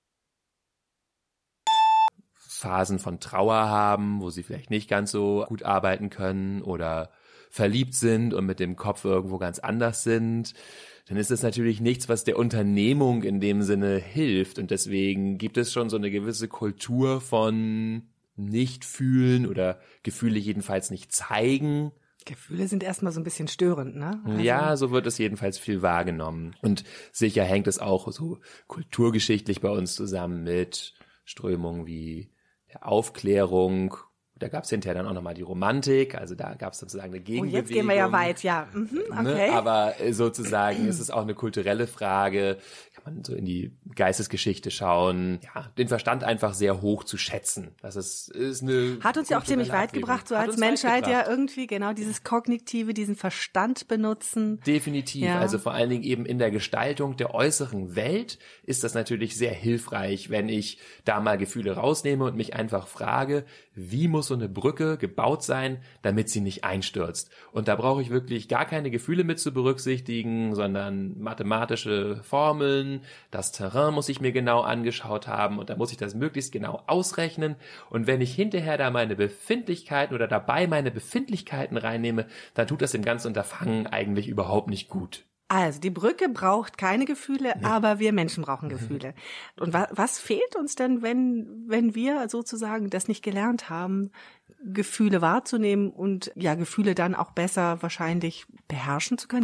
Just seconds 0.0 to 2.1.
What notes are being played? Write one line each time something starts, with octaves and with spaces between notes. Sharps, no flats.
A5